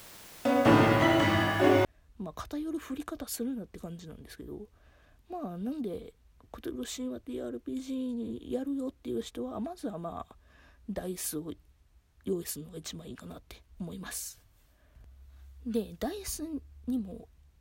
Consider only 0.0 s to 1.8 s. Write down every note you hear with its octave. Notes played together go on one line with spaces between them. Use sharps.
B3 C#4
B1 A2 D3 D#3 F3 F#3
F2 E4 B6 F#7
G#1 E3
G#2 G#3 C#4 F#4